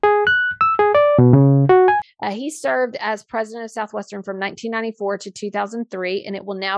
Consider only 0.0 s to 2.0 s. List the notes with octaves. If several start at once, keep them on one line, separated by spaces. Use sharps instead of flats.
G#4
F#6
E6
G#4
D5
B2
C#3
F#4
G#5